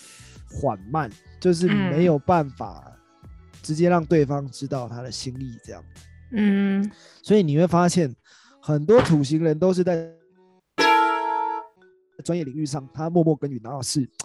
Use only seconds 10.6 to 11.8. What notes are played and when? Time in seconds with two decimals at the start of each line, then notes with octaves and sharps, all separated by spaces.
10.78 E4 A4 A#4